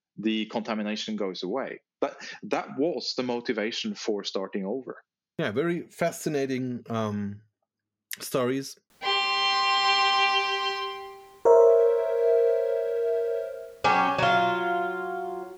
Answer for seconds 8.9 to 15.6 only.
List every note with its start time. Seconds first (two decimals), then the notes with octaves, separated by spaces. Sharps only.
9.03 G4 C6
11.45 A#4 C5 C#5 E5
13.84 F#3 C#4 G4
14.18 F#3 F4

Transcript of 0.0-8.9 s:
the contamination goes away. But that was the motivation for starting over. Yeah, very fascinating um, stories.